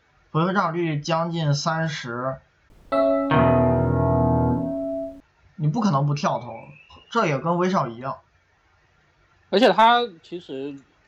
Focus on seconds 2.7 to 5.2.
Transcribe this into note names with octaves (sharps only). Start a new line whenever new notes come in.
C#4 E5
E2 B2 D#3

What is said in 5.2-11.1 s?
你不可能不跳投。这也跟威少一样。而且他其实。